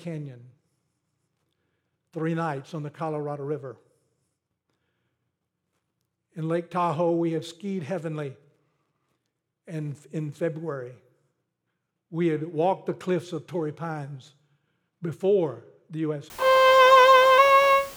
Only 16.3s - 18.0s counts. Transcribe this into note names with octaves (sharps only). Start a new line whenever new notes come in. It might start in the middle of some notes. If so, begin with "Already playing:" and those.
C5
C#5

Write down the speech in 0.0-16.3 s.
Canyon three nights on the Colorado River. In Lake Tahoe, we had skied heavenly and in February. We had walked the cliffs of Torrey Pines before the U.S.